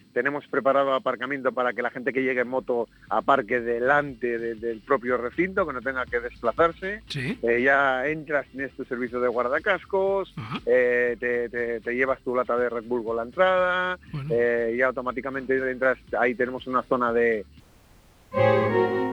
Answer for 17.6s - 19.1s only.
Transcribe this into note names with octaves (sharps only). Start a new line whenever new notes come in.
A2 G4 G#4 C5 C#5
C4 F#4 A#4